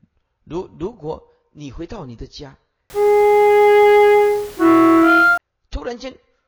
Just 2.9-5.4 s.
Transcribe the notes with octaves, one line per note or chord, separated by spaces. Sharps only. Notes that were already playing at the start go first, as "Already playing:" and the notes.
G#4
E4 F#4
F5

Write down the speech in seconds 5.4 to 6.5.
突然间